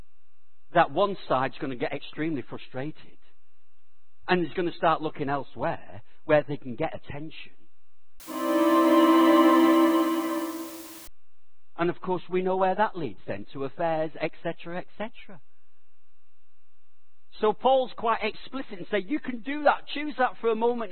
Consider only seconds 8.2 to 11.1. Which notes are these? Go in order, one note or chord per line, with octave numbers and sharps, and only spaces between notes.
C4 D#4 E4 D5 B5 C6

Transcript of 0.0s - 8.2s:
that one side's going to get extremely frustrated and is going to start looking elsewhere where they can get attention.